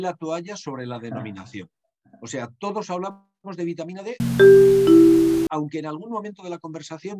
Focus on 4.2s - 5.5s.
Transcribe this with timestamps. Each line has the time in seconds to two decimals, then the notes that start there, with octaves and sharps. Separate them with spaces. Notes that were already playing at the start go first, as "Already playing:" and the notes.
Already playing: C3 F3 A#3
4.39 G4
4.87 E4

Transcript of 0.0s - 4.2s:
la toalla sobre la denominación. O sea, todos hablamos de vitamina D,